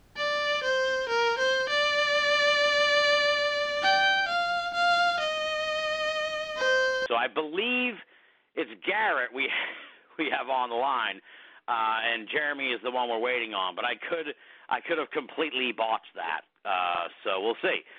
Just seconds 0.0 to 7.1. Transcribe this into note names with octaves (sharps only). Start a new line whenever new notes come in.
D5
C5
A#4
C5
D5
G5
F5
F5
D#5
C5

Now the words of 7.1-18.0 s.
So I believe it's Garrett we we have on the line, uh, and Jeremy is the one we're waiting on. But I could I could have completely botched that. Uh, so we'll see.